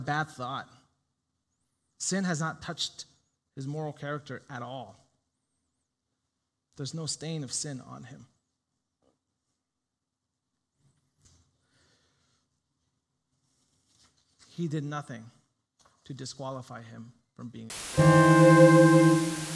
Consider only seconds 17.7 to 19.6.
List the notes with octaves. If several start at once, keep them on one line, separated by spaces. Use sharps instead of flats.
D#3 E3 C5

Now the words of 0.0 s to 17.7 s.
bad thought. Sin has not touched his moral character at all. There's no stain of sin on him. He did nothing to disqualify him from being